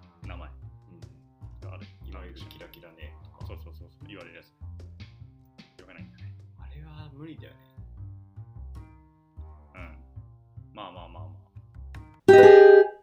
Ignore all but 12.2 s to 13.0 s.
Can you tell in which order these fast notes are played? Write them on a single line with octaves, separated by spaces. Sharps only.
G4 D#5 B4 G#4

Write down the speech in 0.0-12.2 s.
名前。うん。があるいわゆるキラキラねとか。そうそうそうそう。言われるやつ。読めないんだね。あれは無理だよね。うん。まあまあまあまあ